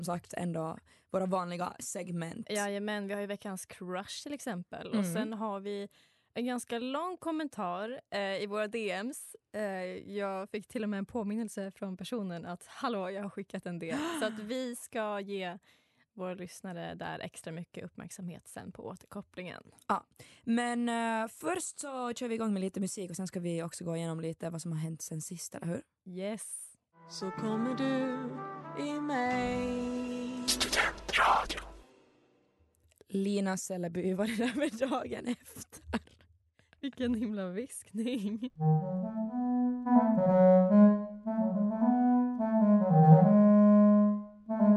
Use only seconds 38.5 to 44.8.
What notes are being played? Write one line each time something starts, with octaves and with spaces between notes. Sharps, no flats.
D#3
F#3
A3
B3
B3
A3
F#3
F#3
G#3
A3
F#3
G#3
A3
B3
A3
G#3
F#3
D#3
D#3
F#3
G#3
A3
G#3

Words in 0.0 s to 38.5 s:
sagt ändå våra vanliga segment. Jajamän, vi har ju veckans crush till exempel. Och Mm. sen har vi en ganska lång kommentar eh, i våra DMs. Eh, jag fick till och med en påminnelse från personen att hallå, jag har skickat en del. Så att vi ska ge våra lyssnare där extra mycket uppmärksamhet sen på återkopplingen. Men eh, först så kör vi igång med lite musik och sen ska vi också gå igenom lite vad som har hänt sen sist, eller hur? Yes. Så kommer du i mig Lina Selleby var det där med dagen efter. Vilken himla viskning.